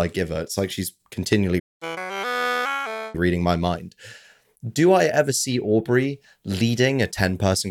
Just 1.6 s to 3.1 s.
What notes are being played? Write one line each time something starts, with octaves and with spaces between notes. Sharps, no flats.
E3
F#3
G3
B3
C#4
A3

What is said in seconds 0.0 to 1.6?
I give her. It's like she's continually